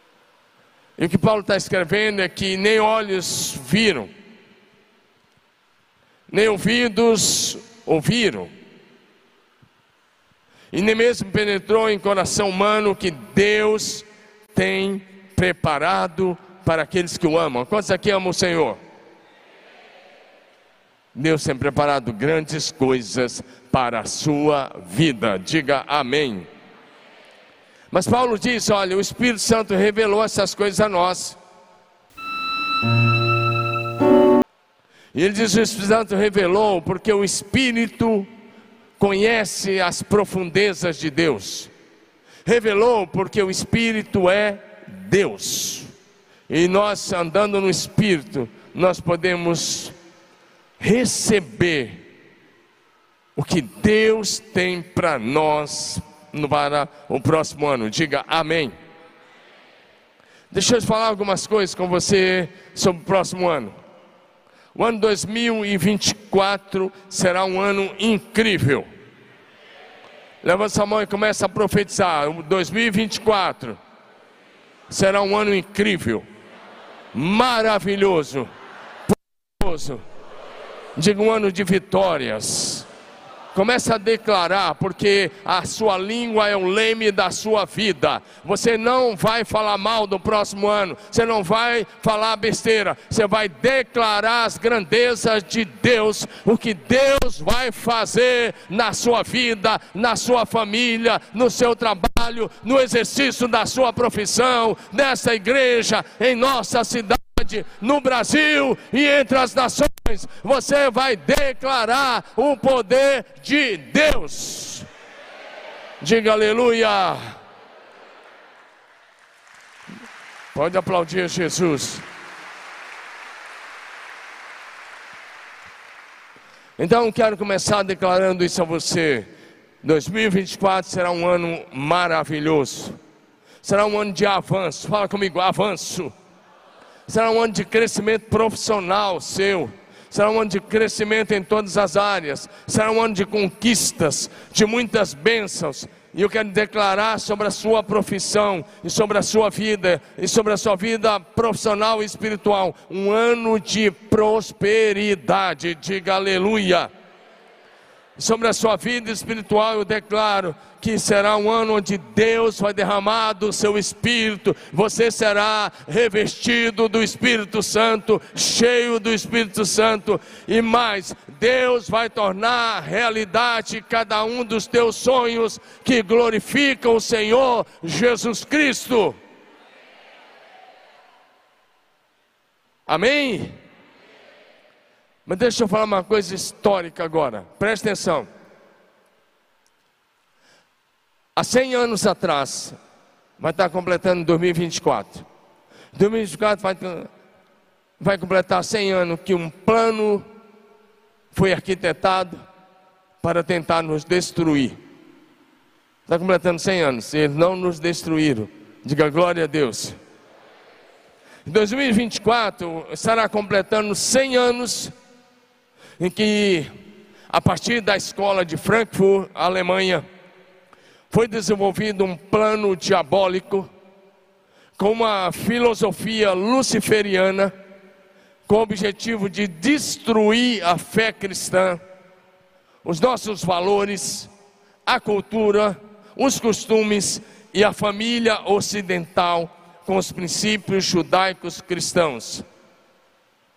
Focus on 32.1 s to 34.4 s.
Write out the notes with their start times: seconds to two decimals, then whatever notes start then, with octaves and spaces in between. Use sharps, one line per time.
32.24 E6
32.82 A#2
34.00 B3 C#4 D4 F#4